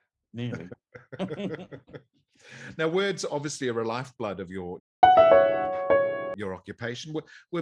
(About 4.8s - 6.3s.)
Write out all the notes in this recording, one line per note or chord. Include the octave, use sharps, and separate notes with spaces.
F#5
E5
C#5
C#5